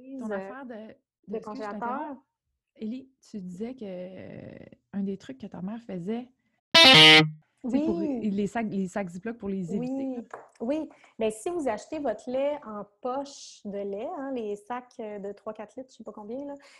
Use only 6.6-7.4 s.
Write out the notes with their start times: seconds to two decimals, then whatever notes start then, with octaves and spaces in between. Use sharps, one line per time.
6.75 E4
6.85 C4
6.94 D#3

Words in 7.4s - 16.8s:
oui. les sacs, les sacs Ziploc pour les éviter. Oui, oui. Bien, si vous achetez votre lait en poche de lait, hein, les sacs de 3-4 litres, je ne sais pas combien, là,